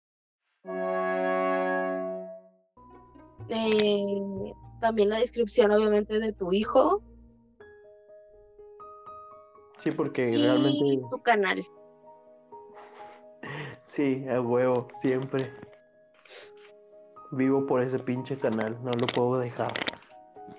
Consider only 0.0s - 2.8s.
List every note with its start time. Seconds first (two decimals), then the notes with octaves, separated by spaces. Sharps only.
0.67 F#3 C#4 C#5 E5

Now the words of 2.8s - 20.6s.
Eh, también la descripción, obviamente, de tu hijo Sí, porque y realmente, tu canal. sí, a huevo, siempre. Vivo por ese pinche canal, no lo puedo dejar.